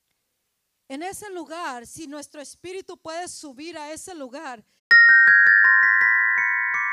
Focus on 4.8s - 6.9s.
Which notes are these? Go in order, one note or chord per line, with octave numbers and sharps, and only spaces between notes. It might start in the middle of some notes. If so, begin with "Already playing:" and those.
F6 A#6
G6
F6 G#6
A6
C6 A#6
B6
B5 B6
B5 C#7
D6 C#7